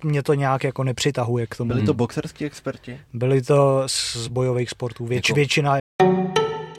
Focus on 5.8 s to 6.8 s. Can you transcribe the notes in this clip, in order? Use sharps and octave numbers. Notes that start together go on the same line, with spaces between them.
F#3
A4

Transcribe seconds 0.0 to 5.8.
mě, to nějak jako nepřitahuje k tomu. byli to boxerský experti? Byli to z bojových sportů, věč, Jako- většina